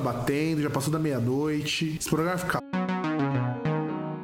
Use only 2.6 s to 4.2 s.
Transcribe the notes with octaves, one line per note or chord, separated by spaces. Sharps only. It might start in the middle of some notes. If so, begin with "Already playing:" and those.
Already playing: C#4
F#3 B3
F#3
D#3
C#3 C#4
B2 C#4
B3
A#3
D#3 G#3
F#3